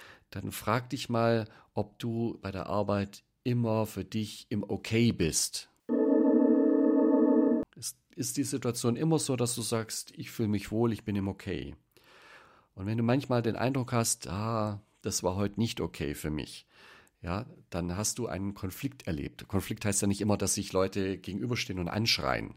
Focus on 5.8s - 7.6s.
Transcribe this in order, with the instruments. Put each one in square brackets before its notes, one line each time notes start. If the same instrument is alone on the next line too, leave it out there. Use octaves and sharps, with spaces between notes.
[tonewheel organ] A#3 B3 C#4 D#4 A4